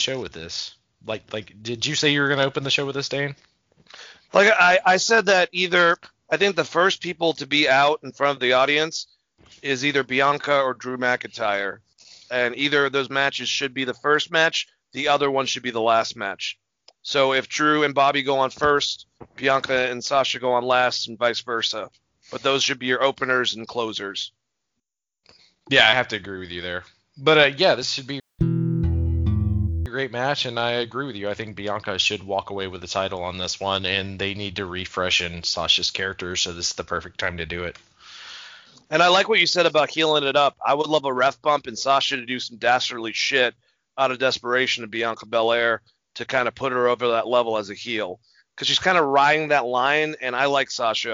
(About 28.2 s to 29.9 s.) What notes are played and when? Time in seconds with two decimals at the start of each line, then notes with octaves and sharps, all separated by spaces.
28.41 B2 E3
28.83 E2
29.26 G#2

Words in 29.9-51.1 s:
a great match, and I agree with you. I think Bianca should walk away with the title on this one, and they need to refresh in Sasha's character, so this is the perfect time to do it. And I like what you said about healing it up. I would love a ref bump and Sasha to do some dastardly shit out of desperation to Bianca Belair to kind of put her over that level as a heel. Because she's kind of riding that line, and I like Sasha